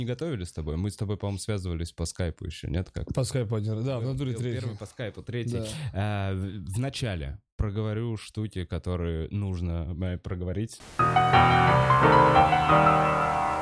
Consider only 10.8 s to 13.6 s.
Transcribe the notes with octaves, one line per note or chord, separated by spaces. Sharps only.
E1 D#6
F#5
E2 B2 G5
G5
C2 B5
C6
C3 D#3 A3
B5
D#2 G5
F#5
D#3 G3 D#6
E6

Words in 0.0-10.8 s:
не готовили с тобой? Мы с тобой, по-моему, связывались по скайпу еще, нет? Как? По скайпу один раз. Да, в натуре третий. Первый по скайпу, третий. Да. В в начале проговорю штуки, которые нужно э, проговорить,